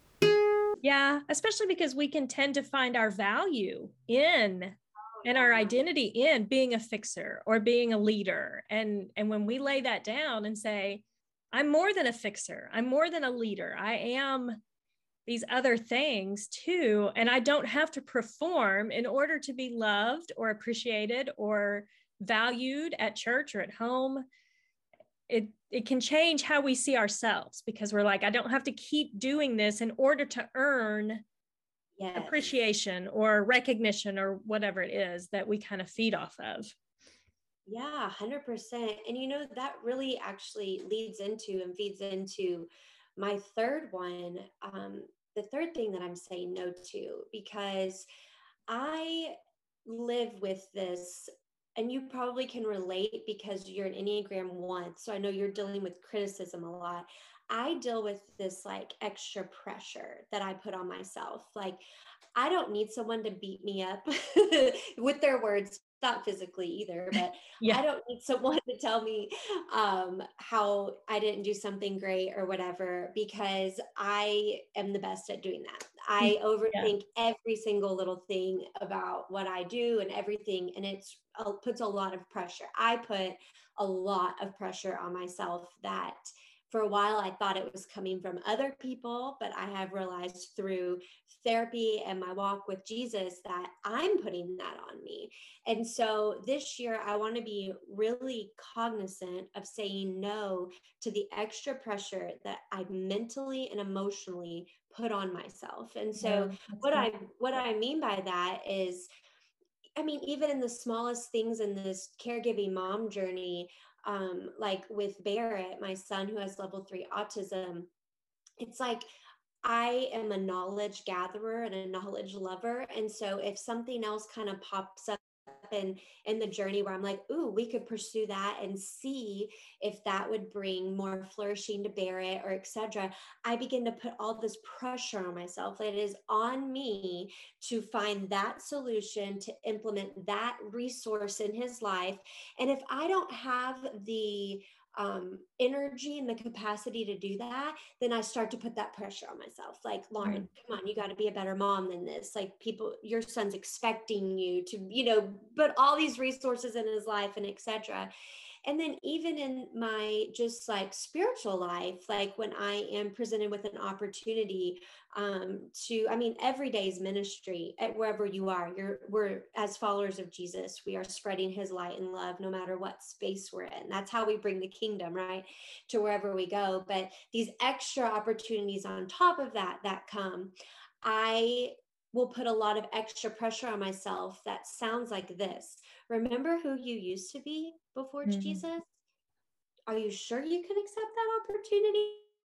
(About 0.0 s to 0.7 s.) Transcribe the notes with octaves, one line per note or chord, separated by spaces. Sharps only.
G#4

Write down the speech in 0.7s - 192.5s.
Yeah, especially because we can tend to find our value in and our identity in being a fixer or being a leader. And and when we lay that down and say i'm more than a fixer. I'm more than a leader. I am these other things too and i don't have to perform in order to be loved or appreciated or valued at church or at home. It it can change how we see ourselves because we're like i don't have to keep doing this in order to earn yes. appreciation or recognition or whatever it is that we kind of feed off of. Yeah, 100%. And you know, that really actually leads into and feeds into my third one. Um, the third thing that I'm saying no to, because I live with this and you probably can relate because you're an Enneagram one. So I know you're dealing with criticism a lot. I deal with this like extra pressure that I put on myself. Like, I don't need someone to beat me up with their words, not physically either, but yeah. I don't need someone to tell me um, how I didn't do something great or whatever, because I am the best at doing that. I overthink yeah. every single little thing about what I do and everything. And it's uh, puts a lot of pressure. I put a lot of pressure on myself that for a while i thought it was coming from other people but i have realized through therapy and my walk with jesus that i'm putting that on me. And so this year i want to be really cognizant of saying no to the extra pressure that i mentally and emotionally put on myself. And so yeah, what i what i mean by that is I mean, even in the smallest things in this caregiving mom journey, um, like with Barrett, my son who has level three autism, it's like I am a knowledge gatherer and a knowledge lover. And so if something else kind of pops up in in the journey where I'm like, ooh, we could pursue that and see if that would bring more flourishing to Barrett or etc. I begin to put all this pressure on myself. That it is on me to find that solution to implement that resource in his life. And if I don't have the um, energy and the capacity to do that, then I start to put that pressure on myself. Like, Lauren, mm-hmm. come on, you got to be a better mom than this. Like, people, your son's expecting you to, you know, put all these resources in his life and etc. And then, even in my just like spiritual life, like when I am presented with an opportunity um, to, I mean, every day's ministry at wherever you are, you're, we're as followers of Jesus, we are spreading his light and love no matter what space we're in. That's how we bring the kingdom, right? To wherever we go. But these extra opportunities on top of that, that come, I will put a lot of extra pressure on myself that sounds like this. Remember who you used to be before mm-hmm. Jesus? Are you sure you can accept that opportunity?